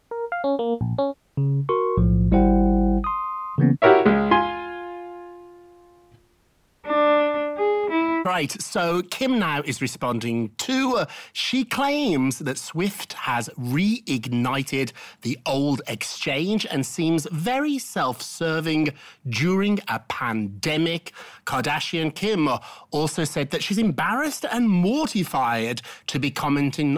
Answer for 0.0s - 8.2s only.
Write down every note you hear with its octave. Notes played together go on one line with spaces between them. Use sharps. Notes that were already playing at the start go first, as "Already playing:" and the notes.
A#4
F5
C#4
A#3
A#1
C#4
C#3
F#4 A#4 C6 C#6
B1 A2 F3
G#1 G3 E4 C5 F#5 G5
C6 D#6
C#3 E3 A#3 B3 C#4
E4 F#4 G4 A#4 C#5 E5
C#2 G#3
F4 G#5 C6
D4
G#4
E4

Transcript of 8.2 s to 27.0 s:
right. So Kim now is responding to, uh, she claims that Swift has reignited the old exchange and seems very self serving during a pandemic. Kardashian Kim also said that she's embarrassed and mortified to be commenting